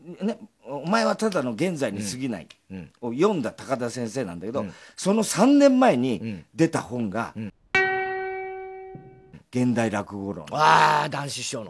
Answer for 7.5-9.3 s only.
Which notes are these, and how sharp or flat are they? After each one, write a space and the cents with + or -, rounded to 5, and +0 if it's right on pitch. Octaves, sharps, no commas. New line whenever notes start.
F#4 +45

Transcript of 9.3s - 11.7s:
「現代落語論」ああ、男子師匠の。